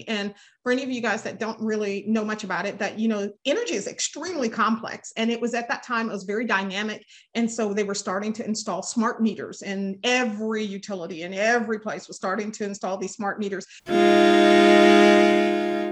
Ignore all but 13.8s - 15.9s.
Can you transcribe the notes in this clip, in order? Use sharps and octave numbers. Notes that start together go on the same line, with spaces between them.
G#3 D#4 F4